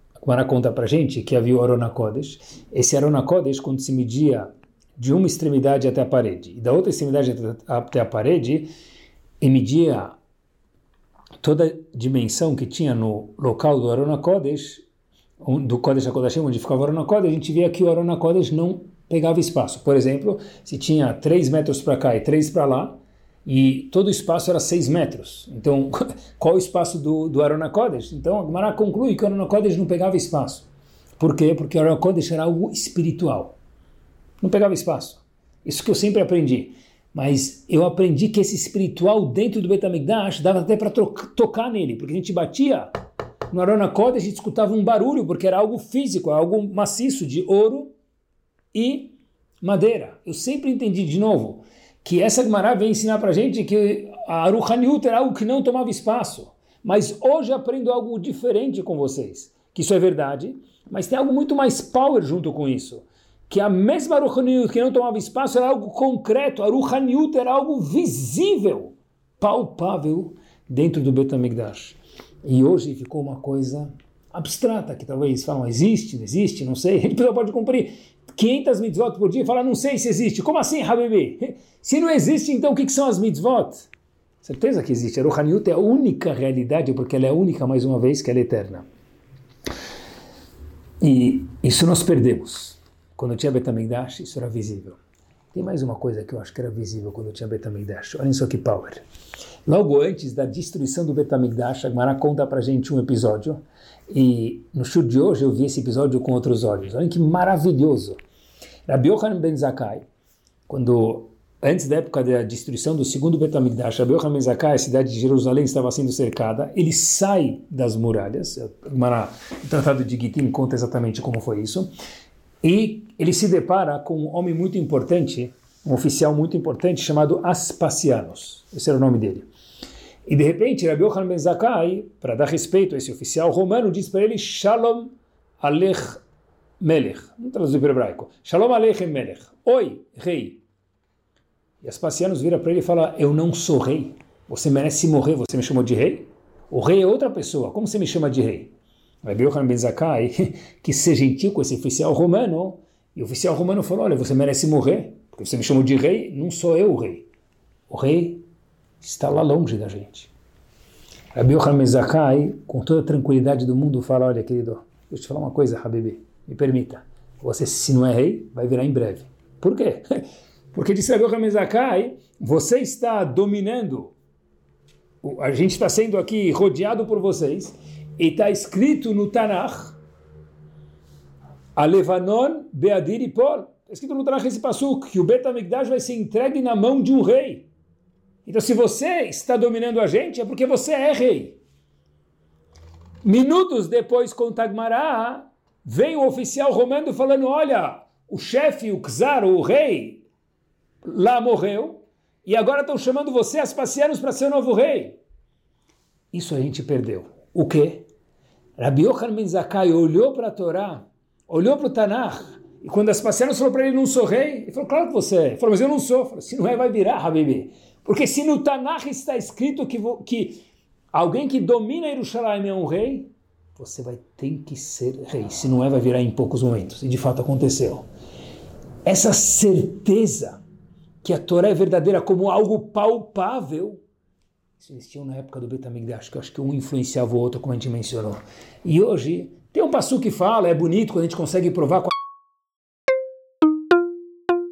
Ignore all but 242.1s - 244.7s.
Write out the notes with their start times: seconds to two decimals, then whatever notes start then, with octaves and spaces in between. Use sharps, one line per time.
242.11 C#6
243.08 C5
243.62 D#4
243.91 F4
244.49 F4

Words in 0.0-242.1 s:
a Kumara conta para gente que havia o Arona Kodesh. Esse Arona Kodesh, quando se media de uma extremidade até a parede e da outra extremidade até a parede, e media toda a dimensão que tinha no local do Arona Kodesh, do Kodesh HaKodashim, onde ficava o Arona Kodesh, a gente via que o Arona Kodesh não pegava espaço. Por exemplo, se tinha 3 metros para cá e 3 para lá, e todo o espaço era 6 metros. Então, qual o espaço do, do Arona Kodesh? Então, a conclui que o Arona Kodesh não pegava espaço. Por quê? Porque o Arona Kodesh era algo espiritual. Não pegava espaço. Isso que eu sempre aprendi. Mas eu aprendi que esse espiritual dentro do Betamigdash dava até para tocar nele, porque a gente batia no Arona Kodesh, gente escutava um barulho, porque era algo físico, algo maciço de ouro e madeira. Eu sempre entendi, de novo, que essa Gemara vem ensinar para a gente que a Aruhaniut era algo que não tomava espaço. Mas hoje aprendo algo diferente com vocês, que isso é verdade, mas tem algo muito mais power junto com isso. Que a mesma Aruhaniut que não tomava espaço era algo concreto, a Aruhaniut era algo visível, palpável dentro do Betamigdash. E hoje ficou uma coisa abstrata, que talvez falam, existe, não existe, não sei, a gente pode cumprir. 500 mitzvot por dia e fala, não sei se existe. Como assim, Habibi? Se não existe, então o que, que são as mitzvot? Certeza que existe. A Ruhaniut é a única realidade, porque ela é única, mais uma vez, que ela é eterna. E isso nós perdemos. Quando tinha Betamigdash, isso era visível. Tem mais uma coisa que eu acho que era visível quando tinha Betamigdash. Olhem só que power. Logo antes da destruição do Betamigdash, a Gemara conta pra gente um episódio. E no show de hoje eu vi esse episódio com outros olhos. Olhem que maravilhoso. Rabbi Yochanan ben Zakkai, quando antes da época da destruição do segundo Betamigdash, Rabbi Yochanan ben Zakkai, a cidade de Jerusalém estava sendo cercada, ele sai das muralhas, o Tratado de Gitim conta exatamente como foi isso, e ele se depara com um homem muito importante, um oficial muito importante chamado Aspasianos, esse era o nome dele. E de repente, Rabbi Yochanan ben Zakkai, para dar respeito a esse oficial romano, diz para ele, Shalom Alech Melech. Vamos traduzir para o hebraico. Shalom Aleichem Melech. Oi, rei. E Aspasianos vira para ele e fala: Eu não sou rei. Você merece morrer. Você me chamou de rei? O rei é outra pessoa. Como você me chama de rei? Rabbi Yochanan Ben Zakkai que ser gentil com esse oficial romano. E o oficial romano falou: Olha, você merece morrer. Porque você me chamou de rei. Não sou eu o rei. O rei está lá longe da gente. Rabbi Yochanan Ben Zakkai, com toda a tranquilidade do mundo, fala: Olha, querido, deixa eu te falar uma coisa, Habibi me permita, você se não é rei, vai virar em breve. Por quê? Porque disse Rabbi Hamizakai, você está dominando, a gente está sendo aqui rodeado por vocês, e está escrito no Tanakh, a Levanon Beadir e Pol, está escrito no Tanakh esse passuco, que o Betamigdash vai ser entregue na mão de um rei. Então se você está dominando a gente, é porque você é rei. Minutos depois, com Tagmará, vem o oficial romano falando: olha, o chefe, o czar, o rei, lá morreu, e agora estão chamando você, Aspasianos, para ser o novo rei. Isso a gente perdeu. O quê? Rabi Yochanan Ben Zakkai olhou para a Torá, olhou para o Tanakh, e quando Aspasianos falou para ele, não sou rei, ele falou, claro que você é. Ele falou, mas eu não sou. Falou, se não é, vai virar, Habibi. Porque se no Tanakh está escrito que, que alguém que domina Jerusalém é um rei, você vai ter que ser rei, se não é, vai virar em poucos momentos. E de fato aconteceu. Essa certeza que a Torá é verdadeira como algo palpável Isso existia na época do Betamigdash, que eu acho que um influenciava o outro, como a gente mencionou. E hoje, tem um passo que fala, é bonito quando a gente consegue provar com